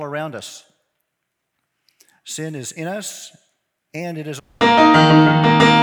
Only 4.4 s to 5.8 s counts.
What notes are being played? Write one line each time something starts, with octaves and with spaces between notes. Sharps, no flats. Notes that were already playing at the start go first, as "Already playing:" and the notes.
A#3
D#4
D#3
D#3
D#3
A#3
A#3